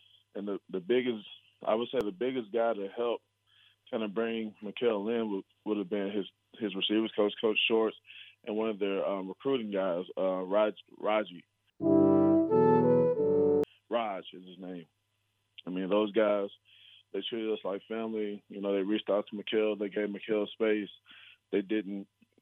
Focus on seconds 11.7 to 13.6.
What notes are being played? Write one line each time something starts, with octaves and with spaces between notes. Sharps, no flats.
G2 D3 G3 E4
E2 B2 F#3 A4
B4
G2 D3 F#3 A4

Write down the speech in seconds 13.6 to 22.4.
Raj is his name. I mean, those guys, they treated us like family. You know, they reached out to Mikel. They gave Mikel space. They didn't